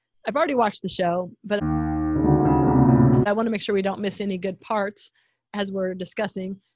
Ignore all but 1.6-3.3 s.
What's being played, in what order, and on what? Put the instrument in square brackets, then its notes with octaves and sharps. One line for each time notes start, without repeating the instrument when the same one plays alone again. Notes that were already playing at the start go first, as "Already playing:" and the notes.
Already playing: [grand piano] D#2 D#3
C#3
D2 D3
D3
C#2 C#3
C#3
C2 C3
A#2
A2
B2